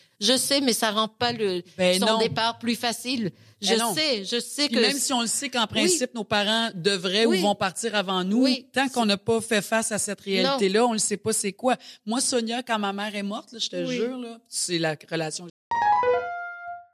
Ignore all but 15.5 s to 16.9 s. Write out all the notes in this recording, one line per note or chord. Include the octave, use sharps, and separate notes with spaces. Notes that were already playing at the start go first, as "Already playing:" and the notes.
A#5
G#5
B5
B4
F5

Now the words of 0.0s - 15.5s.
Je sais, mais ça rend pas le ben son départ plus facile. Je ben sais, je sais que même si on le sait qu'en principe nos parents devraient ou vont partir avant nous, tant qu'on n'a pas fait face à cette réalité-là, on ne sait pas c'est quoi. Moi, Sonia, quand ma mère est morte, je te jure là, c'est la relation que